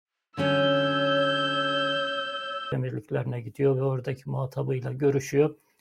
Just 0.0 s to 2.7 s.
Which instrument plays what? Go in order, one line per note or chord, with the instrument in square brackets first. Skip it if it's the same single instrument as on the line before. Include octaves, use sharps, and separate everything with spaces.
[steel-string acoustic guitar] D3 F#3 C#4 [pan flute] C#5 [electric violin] E6 G6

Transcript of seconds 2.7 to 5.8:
Emirlikleri'ne gidiyor ve oradaki muhatabıyla görüşüyor